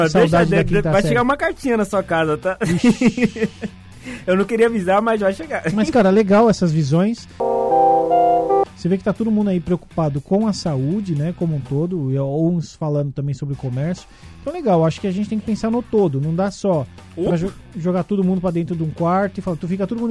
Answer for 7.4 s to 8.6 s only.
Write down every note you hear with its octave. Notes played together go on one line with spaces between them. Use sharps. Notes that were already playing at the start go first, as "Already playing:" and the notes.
Already playing: C3 A#3
E3 G5
C3 F5
E3 G4